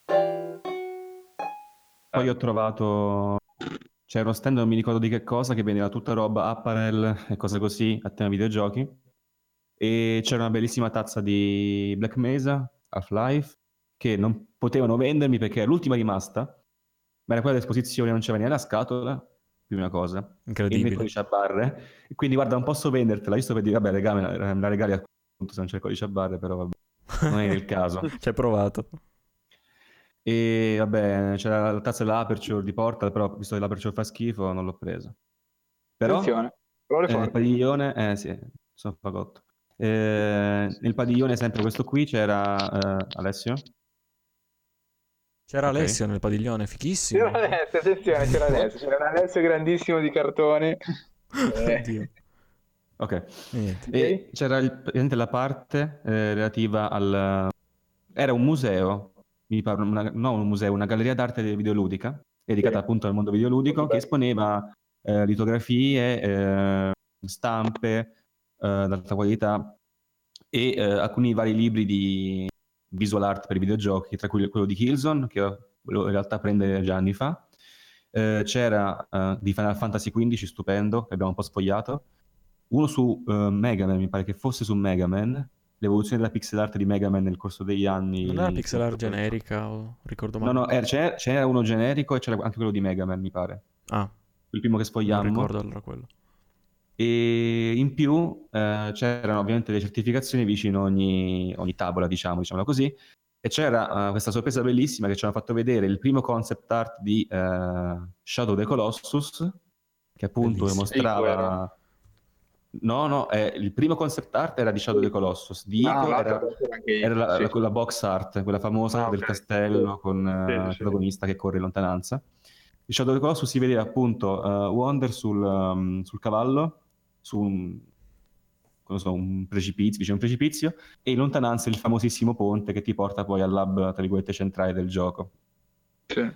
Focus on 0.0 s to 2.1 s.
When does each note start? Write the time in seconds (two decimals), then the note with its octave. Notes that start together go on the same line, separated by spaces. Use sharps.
0.09 E3 F4 G4 D5
0.65 F#4
1.39 G#5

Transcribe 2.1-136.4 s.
poi ho trovato c'era uno stand, non mi ricordo di che cosa, che vendeva tutta roba, apparel e cose così a tema videogiochi e c'era una bellissima tazza di Black Mesa, Half-Life, che non potevano vendermi perché era l'ultima rimasta, ma era quella dell'esposizione, non c'era neanche la scatola, prima cosa, Incredibile. il codice a barre, e quindi guarda, non posso vendertela, giusto per dire, vabbè, regà, me la, la regali appunto se non c'è il codice a barre, però vabbè, non è il caso. Ci hai provato. E vabbè, c'era la tazza dell'Aperture di Portal, però visto che l'Aperture fa schifo, non l'ho presa. Però, Attenzione, eh, il padiglione, eh sì, sono fagotto. Eh, nel padiglione sempre questo qui c'era eh, Alessio. C'era okay. Alessio nel padiglione, fichissimo. C'era Alessio, attenzione, c'era Alessio, c'era un Alessio grandissimo di cartone. eh. Ok. Niente. E c'era il, la parte eh, relativa al... Era un museo, mi parlo, una, no un museo, una galleria d'arte videoludica, dedicata sì. appunto al mondo videoludico, che esponeva eh, litografie, eh, stampe, d'alta qualità e eh, alcuni vari libri di visual art per i videogiochi, tra cui quello di Killzone, che in realtà prendere già anni fa. Eh, c'era di Final Fantasy XV, stupendo, che abbiamo un po' spogliato. Uno su Mega Man, mi pare che fosse su Mega Man, l'evoluzione della pixel art di Mega Man nel corso degli anni. Non era pixel art generica, o ricordo male. No, no, era, c'era, c'era, uno generico e c'era anche quello di Mega Man, mi pare. Ah. Il primo che sfogliamo. Non ricordo allora quello. E in più eh, c'erano ovviamente le certificazioni vicino ogni, ogni tavola, diciamo, diciamola così. E c'era uh, questa sorpresa bellissima che ci hanno fatto vedere il primo concept art di uh, Shadow the Colossus, che appunto Bellissimo. mostrava... No, no, eh, il primo concept art era di Shadow the Colossus, di Ico no, era, era la, sì. quella box art, quella famosa ah, del castello con uh, il protagonista che corre in lontananza. Il Shadow the Colossus si vedeva appunto uh, Wonder sul, um, sul cavallo, su un, so, un precipizio, vicino un precipizio, e in lontananza il famosissimo ponte che ti porta poi al lab, tra virgolette, centrale del gioco. Sì.